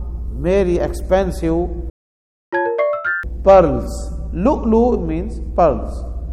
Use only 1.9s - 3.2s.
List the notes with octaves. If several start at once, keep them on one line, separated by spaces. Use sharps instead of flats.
F4 C#5 A5 G#6
A#4
D5 E5 C#6 C7
E6
F6 G6 A6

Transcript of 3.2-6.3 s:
pearls. Lu'lu means pearls.